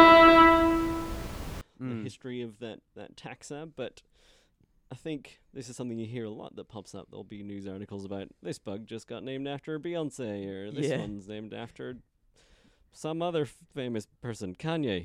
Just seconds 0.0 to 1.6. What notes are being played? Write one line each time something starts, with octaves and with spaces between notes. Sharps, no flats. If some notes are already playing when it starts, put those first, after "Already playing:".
Already playing: E4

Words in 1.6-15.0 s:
the Mm. history of that, that taxa. But I think this is something you hear a lot that pops up. There'll be news articles about this bug just got named after Beyonce, or this Yeah. one's named after some other f- famous person, Kanye.